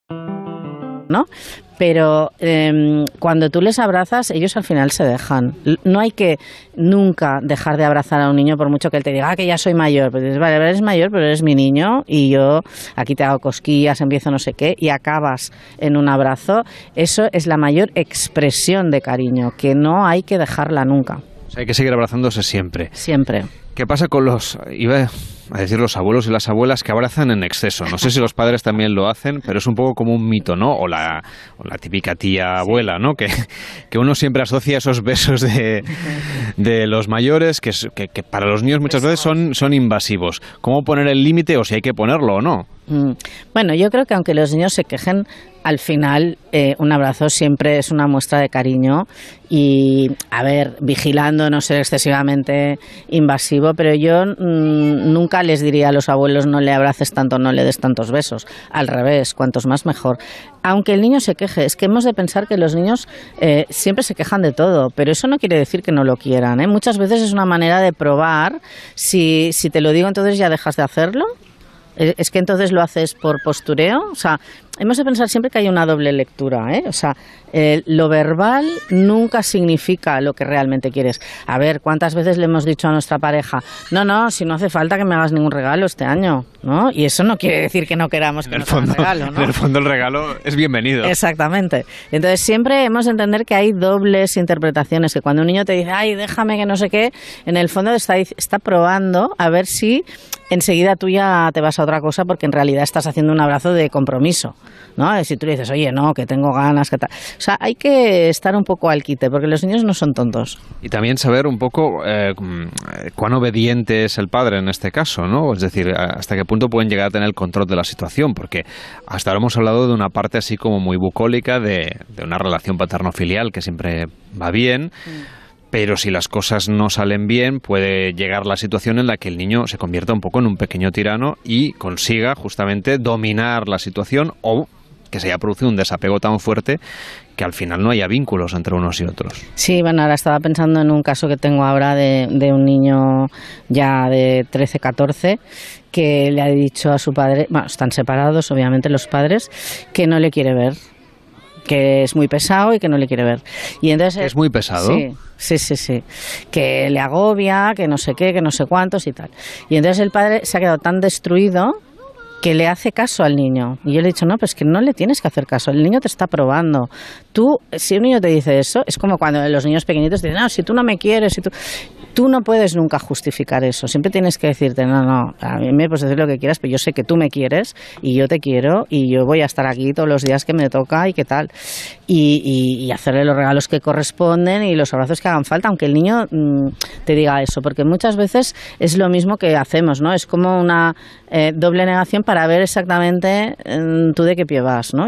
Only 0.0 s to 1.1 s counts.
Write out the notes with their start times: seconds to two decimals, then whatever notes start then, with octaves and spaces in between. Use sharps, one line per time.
0.11 E3
0.28 G3
0.46 E3
0.64 D3
0.82 C4